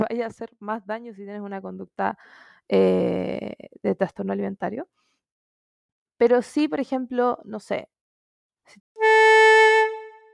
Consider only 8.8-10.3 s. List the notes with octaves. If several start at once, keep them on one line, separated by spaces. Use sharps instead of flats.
A4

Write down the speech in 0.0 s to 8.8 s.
vaya a hacer más daño si tienes una conducta eh, de trastorno alimentario. Pero sí, por ejemplo, no sé, si